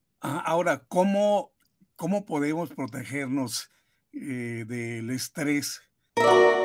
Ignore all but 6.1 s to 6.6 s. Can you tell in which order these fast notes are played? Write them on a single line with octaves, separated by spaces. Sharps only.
A#4 E5 D5 F#4 A#5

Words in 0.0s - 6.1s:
ahora, ¿cómo, cómo podemos protegernos eh, del estrés